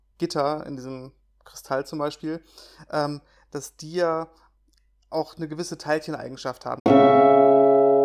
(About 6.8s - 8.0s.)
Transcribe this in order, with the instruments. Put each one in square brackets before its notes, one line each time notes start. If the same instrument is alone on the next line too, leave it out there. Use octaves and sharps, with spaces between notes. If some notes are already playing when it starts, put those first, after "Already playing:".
[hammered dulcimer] C#3 E5 C#6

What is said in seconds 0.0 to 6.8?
Gitter, in diesem Kristall zum Beispiel, ähm, dass die ja auch eine gewisse Teilcheneigenschaft haben.